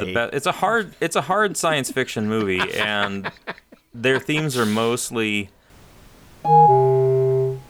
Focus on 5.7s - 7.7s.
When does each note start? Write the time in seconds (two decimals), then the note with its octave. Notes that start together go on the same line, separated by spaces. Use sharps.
6.45 D#3 G#5
6.68 C3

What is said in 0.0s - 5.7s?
The be- it's a hard it's a hard science fiction movie, and their themes are mostly.